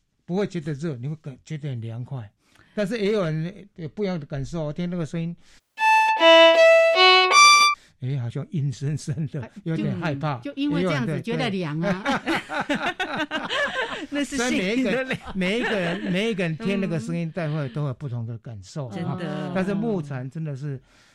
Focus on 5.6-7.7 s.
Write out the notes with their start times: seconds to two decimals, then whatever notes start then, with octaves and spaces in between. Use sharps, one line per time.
5.79 A5
6.18 E4
6.57 E5
6.96 F#4
7.32 D6